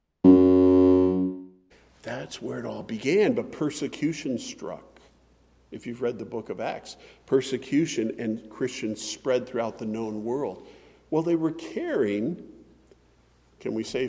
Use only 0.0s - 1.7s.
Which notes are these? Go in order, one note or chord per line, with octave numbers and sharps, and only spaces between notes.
F#2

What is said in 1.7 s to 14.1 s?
That's where it all began, but persecution struck. If you've read the book of Acts, persecution and Christians spread throughout the known world. Well, they were caring can we say,